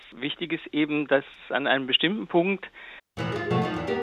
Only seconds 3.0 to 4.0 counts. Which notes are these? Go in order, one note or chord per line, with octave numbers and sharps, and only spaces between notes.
A#2 E3 F3
G#3 F4
B2 F3 A3
F3 D#4 F4
E2 E3
A#3 B3 G4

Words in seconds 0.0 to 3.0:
Wichtig ist eben, dass an einem bestimmten Punkt